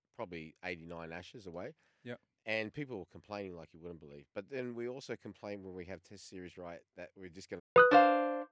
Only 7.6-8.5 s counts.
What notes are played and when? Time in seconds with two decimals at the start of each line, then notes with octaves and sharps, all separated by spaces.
7.76 B4 D#6 F#6
7.91 D4 C5 F5